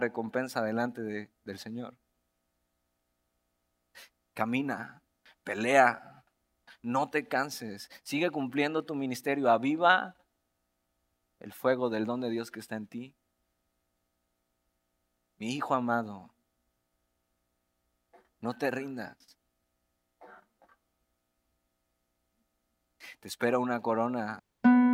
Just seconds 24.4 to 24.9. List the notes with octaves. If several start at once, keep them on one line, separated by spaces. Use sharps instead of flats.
B3